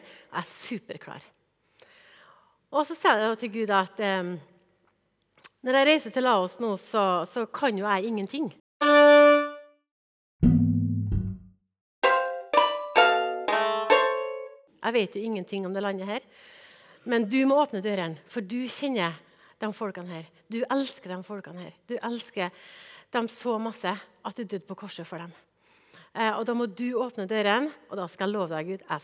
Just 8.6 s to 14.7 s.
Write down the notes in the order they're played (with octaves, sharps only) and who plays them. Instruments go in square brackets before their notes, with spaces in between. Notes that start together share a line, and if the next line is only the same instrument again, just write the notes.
[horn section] D4 D5
[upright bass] G#2 [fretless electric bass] E3 A#3 B3
[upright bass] F#2
[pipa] G4 C5 F5
D5 B5
B2 A4 F5
G#3 A3
A4 C5 C#5